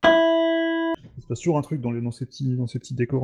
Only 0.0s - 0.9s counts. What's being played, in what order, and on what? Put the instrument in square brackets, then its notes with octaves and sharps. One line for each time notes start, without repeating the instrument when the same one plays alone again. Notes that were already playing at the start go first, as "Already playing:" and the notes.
[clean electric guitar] E4